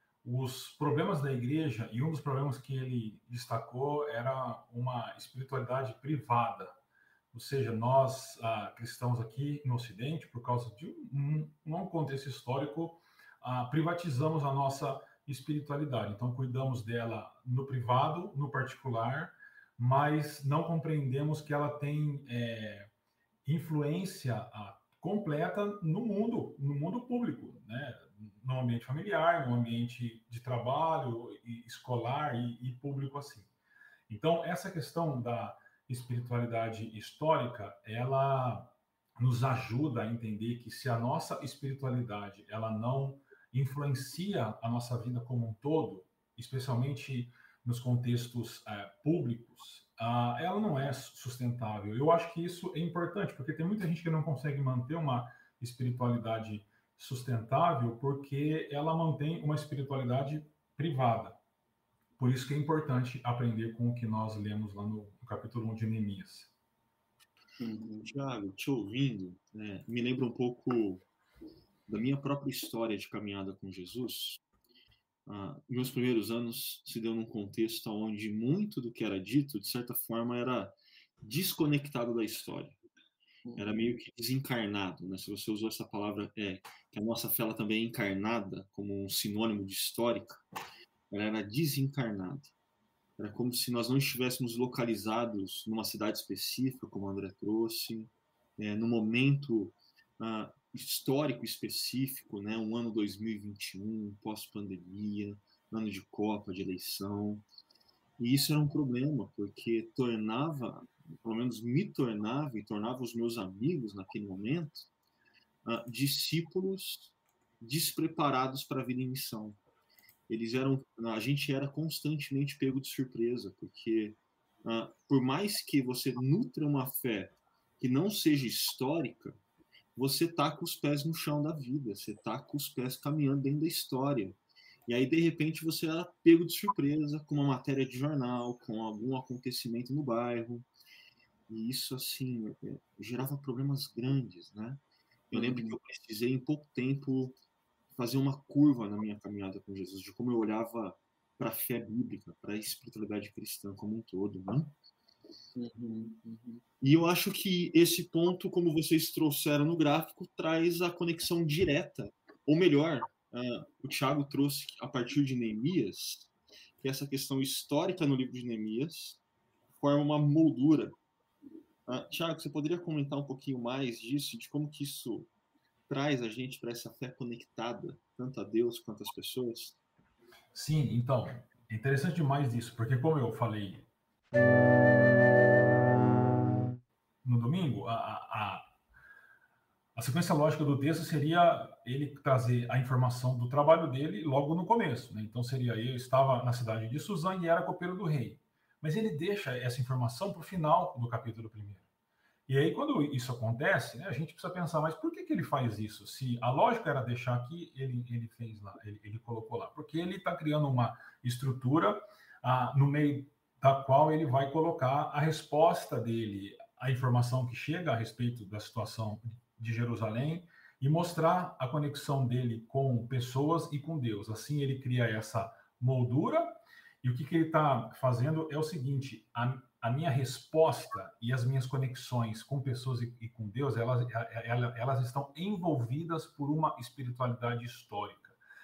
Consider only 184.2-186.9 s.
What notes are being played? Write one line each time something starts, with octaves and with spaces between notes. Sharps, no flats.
G#2 B2 D5